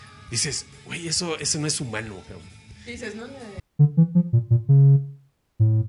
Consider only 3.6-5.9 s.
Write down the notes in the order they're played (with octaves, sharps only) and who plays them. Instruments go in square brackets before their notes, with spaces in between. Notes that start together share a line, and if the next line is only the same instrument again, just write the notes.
[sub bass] D3
E3
F3
A#2
A#2
C#3
A2